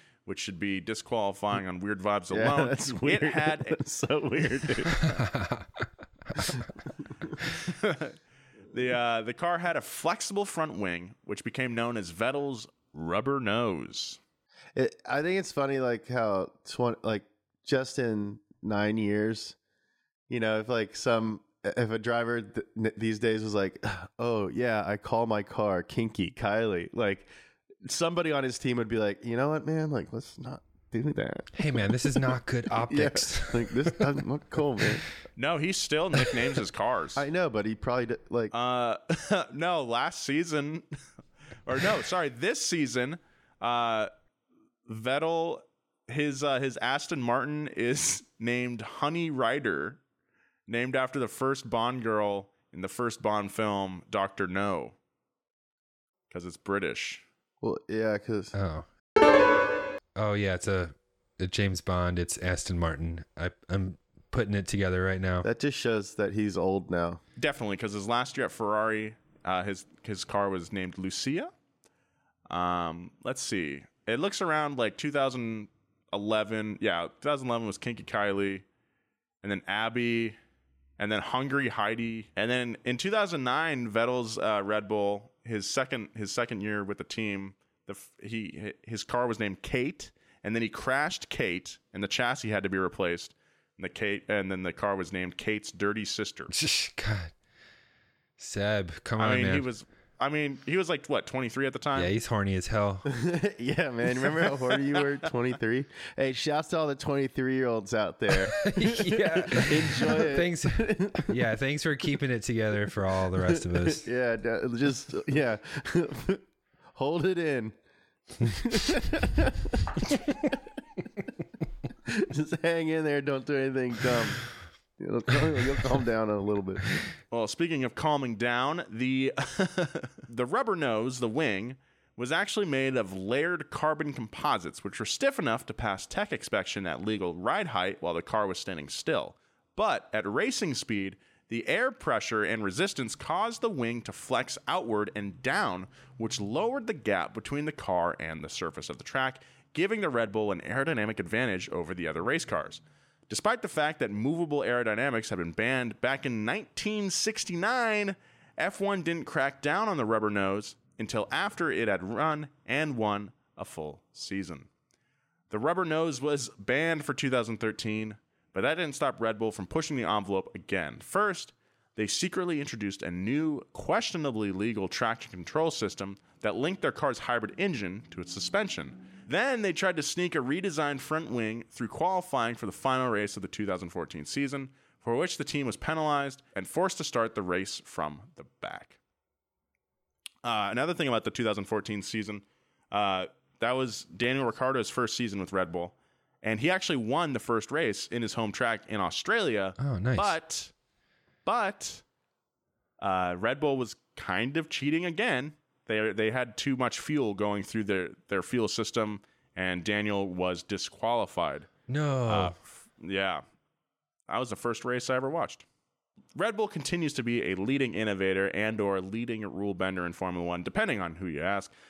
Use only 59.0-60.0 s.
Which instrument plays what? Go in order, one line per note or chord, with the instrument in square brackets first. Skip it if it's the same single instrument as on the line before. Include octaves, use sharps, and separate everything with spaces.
[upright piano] A4
D4
C5
C#5
B4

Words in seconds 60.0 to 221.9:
oh yeah, it's a, a James Bond. It's Aston Martin. I, I'm putting it together right now. that just shows that he's old now. Definitely, because his last year at Ferrari, uh, his his car was named Lucia. Um, let's see. It looks around like 2011. Yeah, 2011 was Kinky Kylie, and then Abby, and then Hungry Heidi, and then in 2009, Vettel's uh, Red Bull, his second his second year with the team, the he his car was named Kate, and then he crashed Kate, and the chassis had to be replaced, and the Kate, and then the car was named Kate's Dirty Sister. God, Seb, come on, I mean, man. he was. I mean, he was like what 23 at the time. yeah, he's horny as hell. Yeah, man. Remember how horny you were? 23. Hey, shouts to all the 23 year olds out there. yeah, Enjoy it. thanks. Yeah, thanks for keeping it together for all the rest of us. Yeah, just yeah. Hold it in. just hang in there. Don't do anything dumb. It'll calm, you'll calm down a little bit. Well, speaking of calming down, the the rubber nose, the wing, was actually made of layered carbon composites, which were stiff enough to pass tech inspection at legal ride height while the car was standing still. But at racing speed, the air pressure and resistance caused the wing to flex outward and down, which lowered the gap between the car and the surface of the track, giving the Red Bull an aerodynamic advantage over the other race cars. Despite the fact that movable aerodynamics had been banned back in 1969, F1 didn't crack down on the rubber nose until after it had run and won a full season. The rubber nose was banned for 2013, but that didn't stop Red Bull from pushing the envelope again. First, they secretly introduced a new, questionably legal traction control system that linked their car's hybrid engine to its suspension. Then they tried to sneak a redesigned front wing through qualifying for the final race of the 2014 season, for which the team was penalized and forced to start the race from the back. Uh, another thing about the 2014 season, uh, that was Daniel Ricciardo's first season with Red Bull, and he actually won the first race in his home track in Australia. Oh, nice. But, but, uh, Red Bull was kind of cheating again. They they had too much fuel going through their their fuel system, and Daniel was disqualified. No, Uh, f- yeah, that was the first race I ever watched. Red Bull continues to be a leading innovator and or leading rule bender in Formula 1 depending on who you ask.